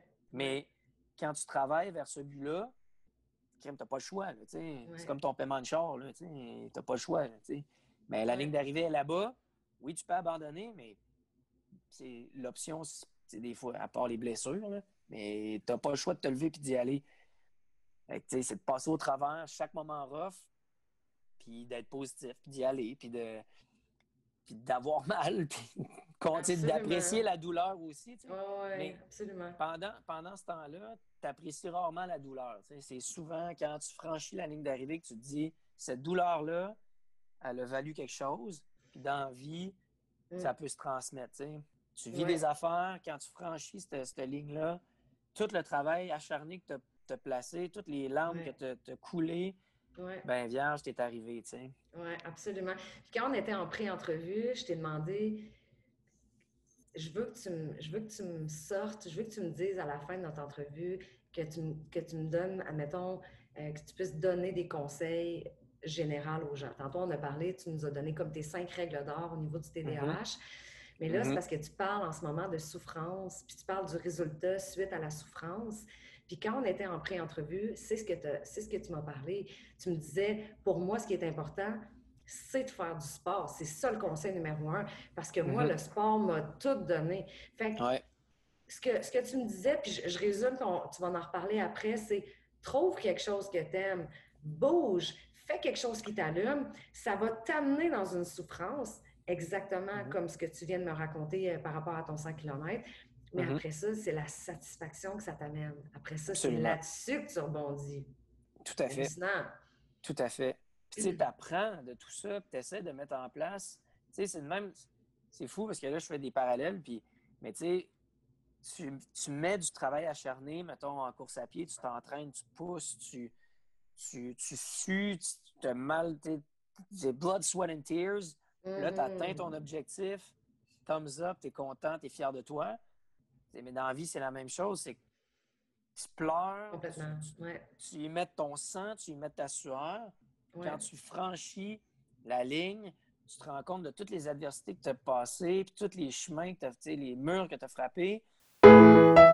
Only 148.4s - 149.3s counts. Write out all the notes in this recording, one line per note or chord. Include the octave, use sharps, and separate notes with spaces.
A2 G#4 B4
E3
E3
E5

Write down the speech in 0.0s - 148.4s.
Mais quand tu travailles vers ce but-là, tu n'as pas le choix. C'est comme ton paiement de char. Tu n'as pas le choix. mais la ligne d'arrivée est là-bas. Oui, tu peux abandonner, mais c'est l'option, c'est des fois, à part les blessures, mais tu n'as pas le choix de te lever et d'y aller. C'est de passer au travers chaque moment rough, puis d'être positif, puis d'y aller, puis de d'avoir mal, puis d'apprécier la douleur aussi. Oui, absolument. Pendant, pendant ce temps-là, tu apprécies rarement la douleur. C'est souvent quand tu franchis la ligne d'arrivée que tu te dis cette douleur-là, elle a valu quelque chose, puis dans la vie, mm. ça peut se transmettre. Tu vis des affaires, quand tu franchis cette, ligne-là, tout le travail acharné que tu as, placé, toutes les larmes que tu as coulées, Ouais. Ben, vierge, t'es arrivé, tu sais. Oui, absolument. Puis quand on était en pré-entrevue, je t'ai demandé je veux, que tu me, je veux que tu me sortes, je veux que tu me dises à la fin de notre entrevue que tu, que tu me donnes, admettons, euh, que tu puisses donner des conseils généraux aux gens. Tantôt, on a parlé, tu nous as donné comme tes cinq règles d'or au niveau du TDAH. Mm-hmm. Mais là, c'est mm-hmm. parce que tu parles en ce moment de souffrance, puis tu parles du résultat suite à la souffrance. Puis quand on était en pré-entrevue, c'est ce que, c'est ce que tu m'as parlé. Tu me disais, pour moi, ce qui est important, c'est de faire du sport. C'est ça le conseil numéro un. Parce que moi, mm-hmm. le sport m'a tout donné. Fait que, ce, que ce que tu me disais, puis je, résume, tu vas en reparler après, c'est trouve quelque chose que tu aimes, bouge, fais quelque chose qui t'allume. Ça va t'amener dans une souffrance, exactement mm-hmm. comme ce que tu viens de me raconter euh, par rapport à ton 100 km. Mais mm-hmm. après ça, c'est la satisfaction que ça t'amène. Après ça, c'est là-dessus que tu rebondis. Tout à fait. Tout à fait. Puis tu apprends de tout ça, puis tu essaies de mettre en place. Tu sais, c'est même. C'est fou parce que là, je fais des parallèles, puis. Mais tu sais, tu mets du travail acharné, mettons, en course à pied, tu t'entraînes, tu pousses, tu, tu, tu sues, tu te mal, tu blood, sweat and tears. Là, tu atteins ton objectif, thumbs up, tu es content, tu es fier de toi. Mais dans la vie, c'est la même chose. C'est tu pleures, tu, y mets ton sang, tu y mets ta sueur. Quand tu franchis la ligne, tu te rends compte de toutes les adversités que tu as passées, puis tous les chemins, que as, les murs que tu as frappés.